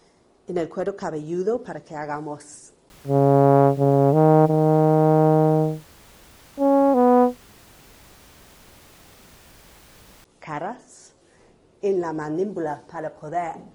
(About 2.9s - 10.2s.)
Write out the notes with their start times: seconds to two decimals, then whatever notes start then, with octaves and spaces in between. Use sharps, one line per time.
3.07 C#3
3.78 C#3
4.13 D#3
4.48 D#3
6.60 C#4
6.94 B3